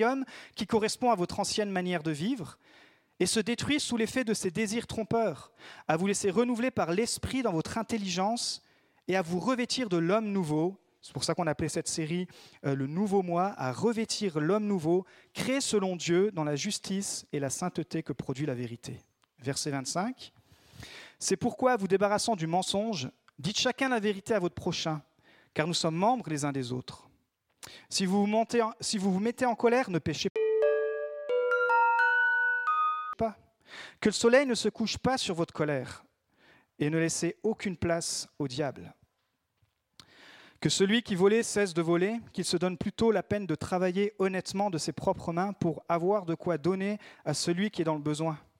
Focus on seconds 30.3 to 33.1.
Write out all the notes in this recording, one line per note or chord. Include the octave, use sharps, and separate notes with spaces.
A4
D5
B4
F6
A#5
F#6
D#6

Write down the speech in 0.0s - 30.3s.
homme qui correspond à votre ancienne manière de vivre et se détruit sous l'effet de ses désirs trompeurs, à vous laisser renouveler par l'esprit dans votre intelligence et à vous revêtir de l'homme nouveau. C'est pour ça qu'on appelait cette série euh, le nouveau moi, à revêtir l'homme nouveau, créé selon Dieu dans la justice et la sainteté que produit la vérité. Verset 25. C'est pourquoi, vous débarrassant du mensonge, dites chacun la vérité à votre prochain, car nous sommes membres les uns des autres. Si vous, vous mettez en colère, ne péchez